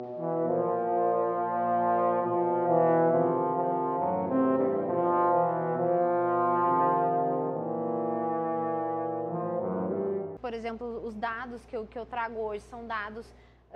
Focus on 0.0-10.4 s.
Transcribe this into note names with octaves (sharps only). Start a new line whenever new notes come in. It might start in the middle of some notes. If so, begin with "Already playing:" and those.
Already playing: B2
E3
A#2 F3
A#2
B2 F3
E3
C3 D#3 F3
F3
F#2 A2 E3 F#3
C3 C4
G2 G3
B2 F3
E3
B2 F3
C3 D#3
A#2 E3
A#2
A2 E3 F3
F#2 F#3
G2 G3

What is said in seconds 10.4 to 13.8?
por exemplo, os dados que eu, que eu trago hoje são dados